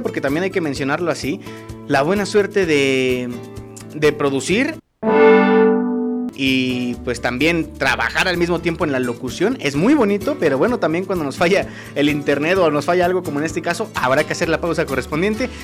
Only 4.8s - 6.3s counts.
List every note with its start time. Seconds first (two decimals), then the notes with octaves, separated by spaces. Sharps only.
5.03 A3
5.07 G3 B3 D4 A4